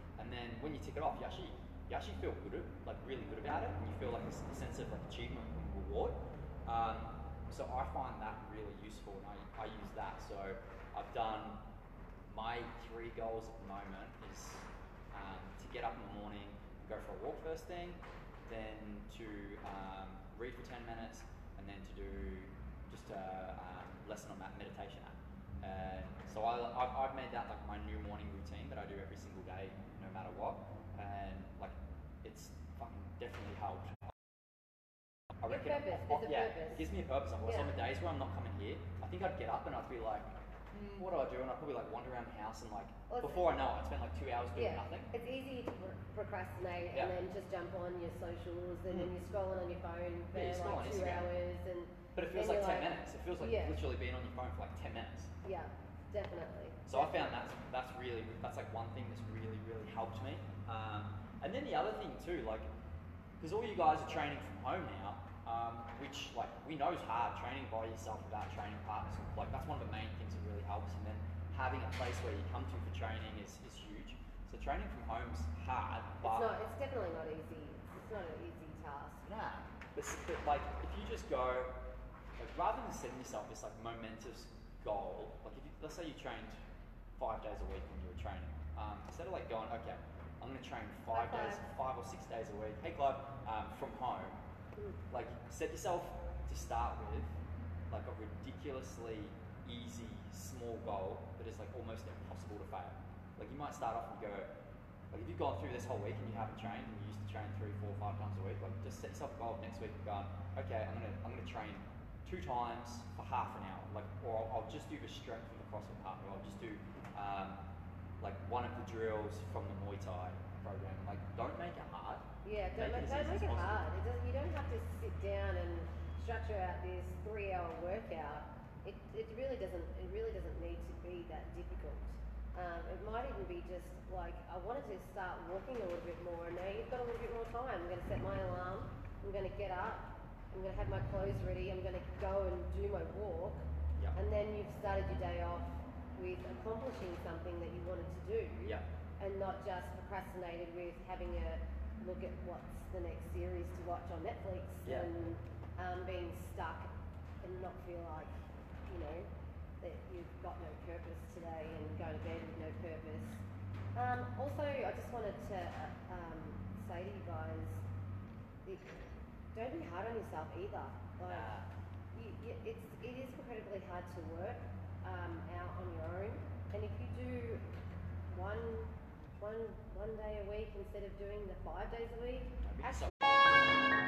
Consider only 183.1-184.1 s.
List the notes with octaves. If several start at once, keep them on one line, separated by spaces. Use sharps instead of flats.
C#5 G#5
G6
G#6
A#6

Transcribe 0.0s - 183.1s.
and then when you tick it off, you actually, you actually feel good, like really good about it, and you feel like a sense of like achievement and reward. Um, so I find that really useful, and I, I use that. So I've done my three goals at the moment is um, to get up in the morning, and go for a walk first thing, then to um, read for 10 minutes, and then to do just a um, lesson on that meditation app. And so I, I've, I've made that like my new morning routine that I do every single day, no matter what. And like, it's fucking definitely helped. I Your purpose, there's a yeah, purpose. it gives me a purpose. Like, Yeah. On the days where I'm not coming here, I think I'd get up and I'd be like, hmm, what do I do? And I'd probably like wander around the house and like, Well, before I know it, I'd spend like two hours doing yeah, nothing. it's easy to pro- procrastinate Yeah. and then just jump on your socials and then Mm. you're scrolling on your phone for Yeah, like two Instagram. hours and But it feels like you're 10 minutes. It feels like Yeah. literally being on your phone for like 10 minutes. Yeah, definitely. So I found that's that's really that's like one thing that's really really helped me. Um, and then the other thing too, like because all you guys are training from home now, um, which like we know is hard. Training by yourself without training partners, like that's one of the main things that really helps. And then having a place where you come to for training is, is huge. So training from home's hard, It's not. It's definitely not easy. It's not an easy task. Nah, but, but like if you just go, like rather than setting yourself this like momentous goal, like if you, let's say you trained five days a week when you were training, um, instead of like going, okay, I'm going to train five High days, five. or six days a week. Hey, Clive, um, from home. Like set yourself to start with like a ridiculously easy small goal that is like almost impossible to fail. Like you might start off and go, like if you've gone through this whole week and you haven't trained and you used to train three, four, five times a week, like just set yourself a goal next week and go, okay, I'm gonna I'm gonna train two times for half an hour, like or I'll, I'll just do the strength of the CrossFit part, or I'll just do um, like one of the drills from the Muay Thai program. Like don't make it hard. Yeah, don't Make don't make it possible. hard. It doesn't, you don't have to sit down and structure out this three-hour workout. It, it really doesn't. It really doesn't need to be that difficult. Um, it might even be just like I wanted to start walking a little bit more, and now you've got a little bit more time. I'm going to set my alarm. I'm going to get up, I'm going to have my clothes ready. I'm going to go and do my walk. Yeah. And then you've started your day off with accomplishing something that you wanted to do. Yeah. And not just procrastinated with having a look at what's the next series to watch on Netflix Yeah. and um, being stuck and not feel like, you know, that you've got no purpose today and go to bed with no purpose. Um, also, I just wanted to uh, um, say to you guys, it, don't be hard on yourself either. Like, Nah. you, you, it's it is incredibly hard to work um, out on your own, and if you do one one one day a week instead of doing the five days a week, Don't beat yourself